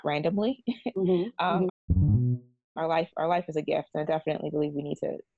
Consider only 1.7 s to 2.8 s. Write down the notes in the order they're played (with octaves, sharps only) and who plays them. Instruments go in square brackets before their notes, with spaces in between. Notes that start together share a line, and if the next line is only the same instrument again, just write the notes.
[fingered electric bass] F2
F#2
D3
G#2
B2